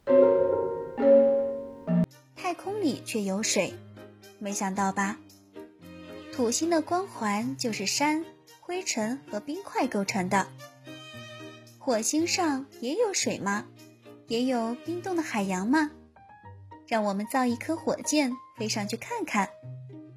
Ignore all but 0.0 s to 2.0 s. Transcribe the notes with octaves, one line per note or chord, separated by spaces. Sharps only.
C4 F#4 C5 C#5
A#4
C5
A#4
A#3 C#4 G#4 C#5
F3 A#3